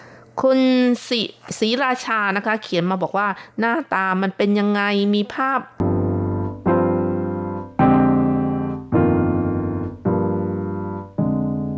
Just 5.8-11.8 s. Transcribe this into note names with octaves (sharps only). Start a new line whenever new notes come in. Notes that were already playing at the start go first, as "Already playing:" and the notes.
Already playing: G1 G2 F3 C4
G2 F3 C4 F4 C5
F2 D3 G#3 C4 G4
G1 F2 D#3 A#3 F4
G2 F3 A#3
F1 F2 D3 G#3